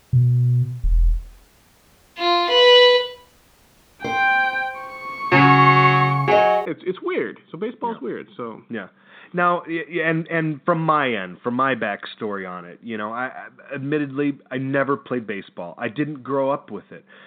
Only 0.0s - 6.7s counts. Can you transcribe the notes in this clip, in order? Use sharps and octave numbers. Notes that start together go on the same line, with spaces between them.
B2
E1
F4
B4
C5 G5
C#6
C#3 F#3
F#3 G#4 D#5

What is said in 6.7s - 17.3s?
it's it's weird. So baseball's weird. So Yeah. Now, and and from my end, from my backstory on it, you know, I, I admittedly I never played baseball. I didn't grow up with it.